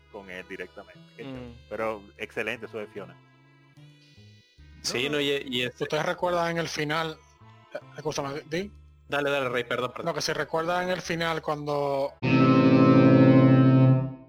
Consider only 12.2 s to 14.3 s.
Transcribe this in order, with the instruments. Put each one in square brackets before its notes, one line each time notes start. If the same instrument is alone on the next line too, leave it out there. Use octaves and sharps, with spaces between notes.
[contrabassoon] A1 [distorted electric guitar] C3